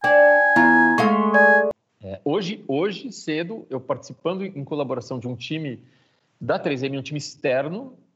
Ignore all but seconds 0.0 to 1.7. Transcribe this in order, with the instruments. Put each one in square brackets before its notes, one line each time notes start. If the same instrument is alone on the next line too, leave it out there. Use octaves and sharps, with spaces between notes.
[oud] D4 [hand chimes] G5 [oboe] G#5
[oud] E2 F4 [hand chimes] B3 E4 A#5
[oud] G#3 A3 F5 [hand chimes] C#6
[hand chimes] D5 [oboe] G#5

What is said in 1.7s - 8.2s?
É, hoje, hoje, cedo, eu participando em colaboração de um time da 3M, um time externo,